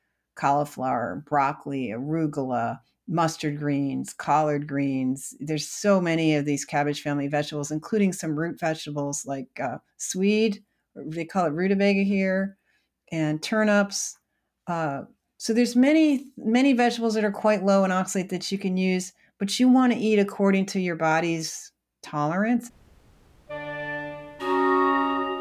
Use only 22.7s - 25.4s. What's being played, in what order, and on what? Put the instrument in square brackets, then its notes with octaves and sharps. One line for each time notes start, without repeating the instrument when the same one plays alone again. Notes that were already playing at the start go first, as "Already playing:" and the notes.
[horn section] D3 D4 D5
[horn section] C#4 D#5 A#5 [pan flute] F#4